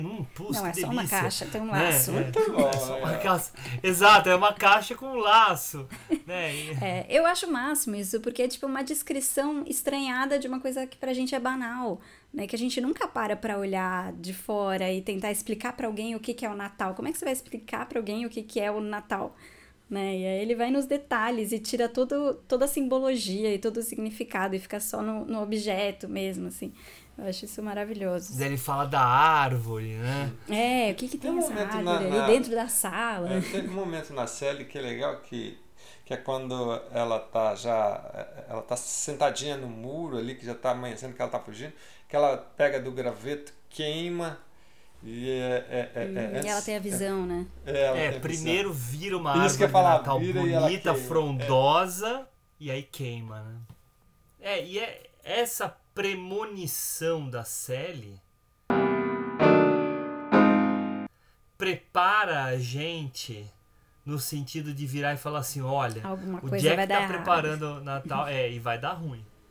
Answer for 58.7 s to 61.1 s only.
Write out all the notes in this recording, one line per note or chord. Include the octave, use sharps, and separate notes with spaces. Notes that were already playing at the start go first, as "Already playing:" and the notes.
Already playing: E2 C3 E3 G3 A#3
D#3 F#3 A3 D4
G#2 F3 G#3 C4 D#4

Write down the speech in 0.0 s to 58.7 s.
Num pus, Não, que é só delícia. uma caixa, tem um Né? laço. É, Muito bom, é só uma é. caixa. Exato, é uma caixa com um laço, né? E- É, eu acho o máximo isso, porque é tipo uma descrição estranhada de uma coisa que pra gente é banal, né? Que a gente nunca para pra olhar de fora e tentar explicar pra alguém o que, que é o Natal. Como é que você vai explicar pra alguém o que, que é o Natal? Né? E aí ele vai nos detalhes e tira todo, toda a simbologia e todo o significado e fica só no, no objeto mesmo, assim. Eu acho isso maravilhoso. Ele fala da árvore, né? É, o que, que tem, Tem um essa momento árvore na- ali na- dentro da sala? É, tem um momento na série que é legal que, que é quando ela tá já ela tá sentadinha no muro ali que já tá amanhecendo que ela tá fugindo que ela pega do graveto queima e é, é, é, Hum, é- e ela tem a visão, né? é, ela É, primeiro visão. vira uma Isso árvore que de falar, Natal bonita, frondosa, e aí queima, né? É, e é essa premonição da Sally